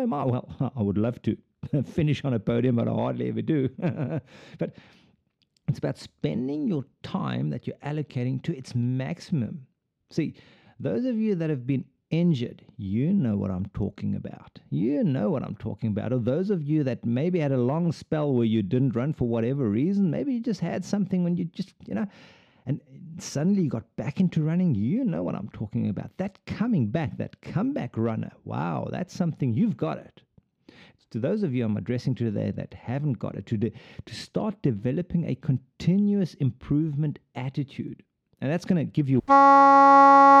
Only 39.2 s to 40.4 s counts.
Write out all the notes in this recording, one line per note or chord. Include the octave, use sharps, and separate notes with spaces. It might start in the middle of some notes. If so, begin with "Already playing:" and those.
C#4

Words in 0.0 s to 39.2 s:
am I. Well, I would love to finish on a podium, but I hardly ever do. but it's about spending your time that you're allocating to its maximum. See, those of you that have been injured, you know what I'm talking about. You know what I'm talking about. Or those of you that maybe had a long spell where you didn't run for whatever reason, maybe you just had something when you just, you know, and suddenly you got back into running, you know what I'm talking about. That coming back, that comeback runner, wow, that's something you've got it. To those of you I'm addressing today that haven't got it, to, de- to start developing a continuous improvement attitude. And that's going to give you